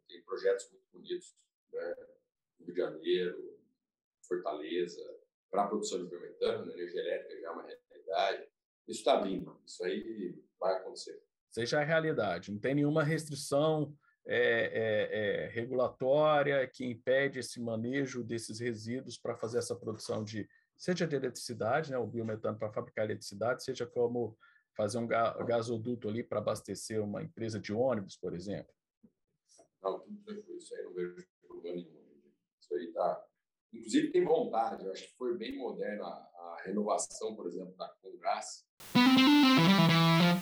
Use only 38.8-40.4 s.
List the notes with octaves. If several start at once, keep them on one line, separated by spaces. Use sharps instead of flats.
B3
C4
C4
D4
C4
E3
G3
E3
E3
F3